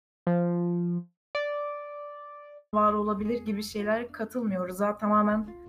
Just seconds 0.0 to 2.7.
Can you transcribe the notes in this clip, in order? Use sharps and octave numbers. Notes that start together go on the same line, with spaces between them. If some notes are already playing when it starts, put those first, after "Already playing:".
F3
D5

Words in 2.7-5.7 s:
var olabilir gibi şeyler katılmıyor. Rıza tamamen